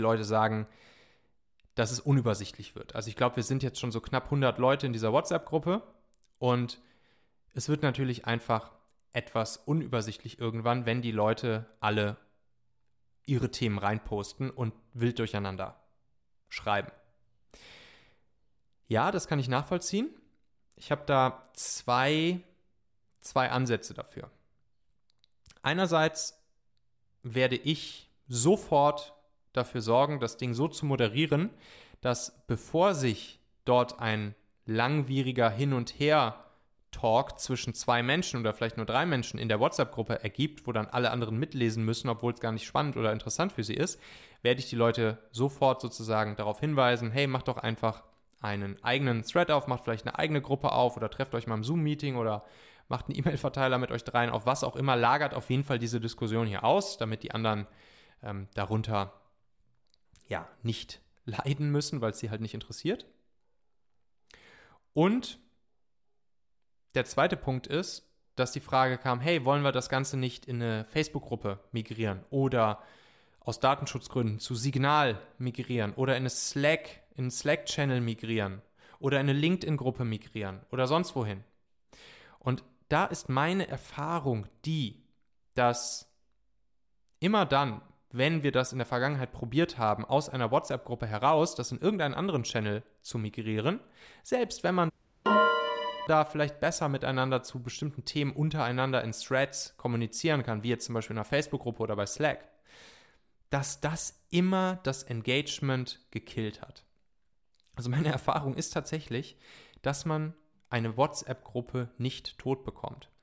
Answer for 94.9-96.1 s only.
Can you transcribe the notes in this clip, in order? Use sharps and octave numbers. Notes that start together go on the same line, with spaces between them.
A#4 D5 D#5 B5 C6